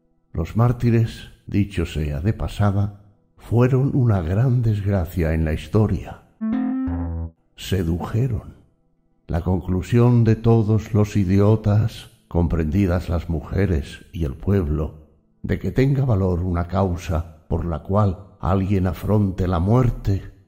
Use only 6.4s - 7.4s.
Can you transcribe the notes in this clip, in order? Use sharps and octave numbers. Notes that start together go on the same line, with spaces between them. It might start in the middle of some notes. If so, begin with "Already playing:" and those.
Already playing: A3
C4
E2